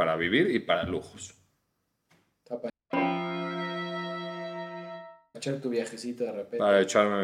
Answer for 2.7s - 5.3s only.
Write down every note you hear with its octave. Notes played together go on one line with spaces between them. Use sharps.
F3 C#4 C5 E5 A#5 B5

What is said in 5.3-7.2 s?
echar tu viajecito de repente. Para echarme